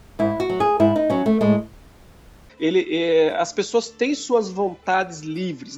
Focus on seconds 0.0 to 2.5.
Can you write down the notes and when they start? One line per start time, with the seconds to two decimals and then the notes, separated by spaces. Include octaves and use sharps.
0.19 G#2 E4
0.40 F#4
0.50 F#3
0.60 G#4
0.80 G#2 E4
0.96 D#4
1.10 F#3 C#4
1.26 A3
1.41 A2 G#3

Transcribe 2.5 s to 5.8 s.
Ele, é, as pessoas têm suas vontades livres,